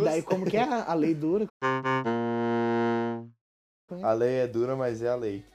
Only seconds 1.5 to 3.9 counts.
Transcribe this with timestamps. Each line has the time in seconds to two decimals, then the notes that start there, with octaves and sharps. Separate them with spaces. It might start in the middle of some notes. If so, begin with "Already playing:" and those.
1.62 C3
1.84 C3
2.05 A#2